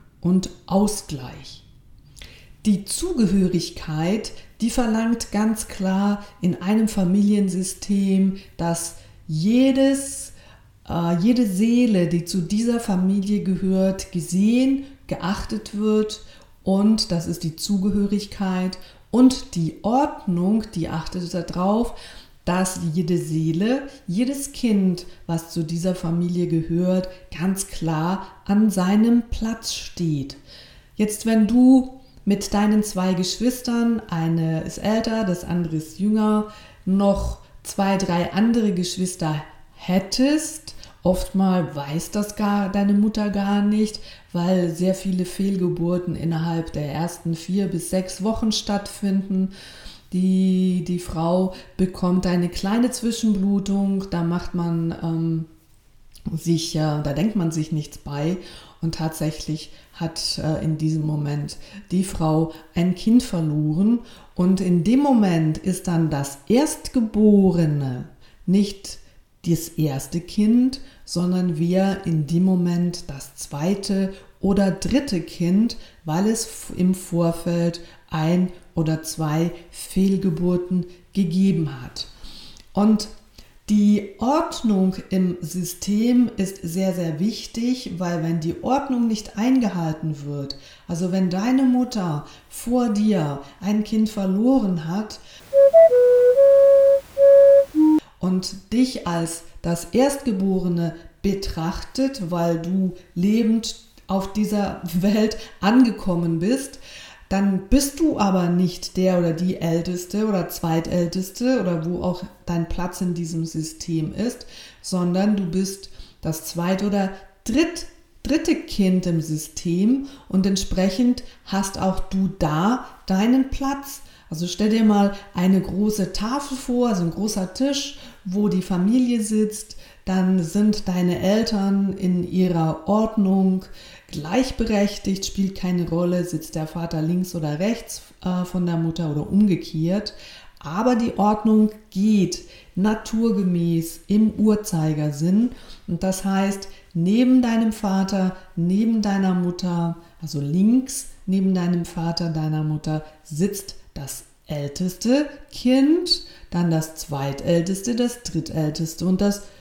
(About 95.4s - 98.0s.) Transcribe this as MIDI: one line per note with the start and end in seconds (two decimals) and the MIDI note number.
95.54 95.67 73
95.73 95.86 76
95.90 96.30 71
96.35 96.95 73
97.18 97.59 73
97.75 97.96 63